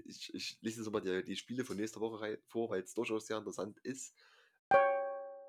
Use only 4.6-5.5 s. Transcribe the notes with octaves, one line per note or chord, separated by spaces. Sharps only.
C#5 G5